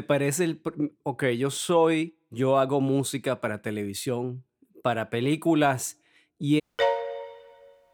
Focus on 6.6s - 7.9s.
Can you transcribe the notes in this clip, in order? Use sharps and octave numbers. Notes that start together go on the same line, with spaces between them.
A#4 C#5 F5 A#5